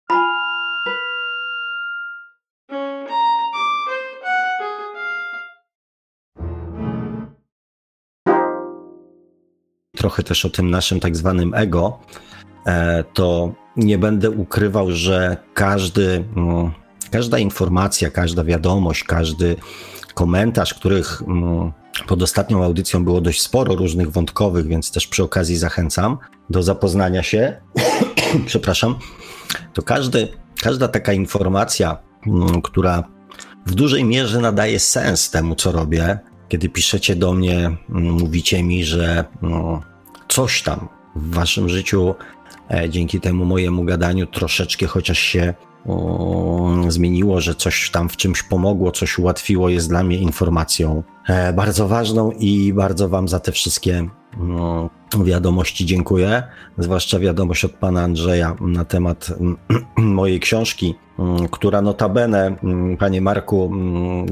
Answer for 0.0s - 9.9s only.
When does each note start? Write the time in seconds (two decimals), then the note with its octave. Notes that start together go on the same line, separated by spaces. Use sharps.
0.10 F4 G#5 B5 F6
0.86 B4
2.70 C#4
3.08 A#5
3.53 D6
3.89 C5
4.23 F#5
4.59 G#4
4.95 F5
6.37 B1 E2 B2 F3
6.74 B1 E2 A#2 C#3 G#3 A3
8.26 F3 D#4 F4 G4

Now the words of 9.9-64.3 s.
trochę też o tym naszym tak zwanym ego, to nie będę ukrywał, że każdy, mm, każda informacja, każda wiadomość, każdy komentarz, których mm, pod ostatnią audycją było dość sporo różnych wątkowych, więc też przy okazji zachęcam do zapoznania się. Przepraszam. To każdy, każda taka informacja, mm, która w dużej mierze nadaje sens temu, co robię, kiedy piszecie do mnie, mm, mówicie mi, że coś tam w waszym życiu e, dzięki temu mojemu gadaniu troszeczkę chociaż się zmieniło, że coś tam w czymś pomogło, coś ułatwiło, jest dla mnie informacją e, bardzo ważną i bardzo Wam za te wszystkie no, wiadomości dziękuję. Zwłaszcza wiadomość od pana Andrzeja na temat mojej książki, mm, która notabene, mm, panie Marku, mm,